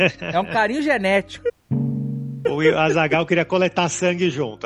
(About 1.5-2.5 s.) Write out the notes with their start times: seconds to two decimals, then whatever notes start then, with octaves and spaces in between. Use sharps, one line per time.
1.71 C#3 G#3 A#3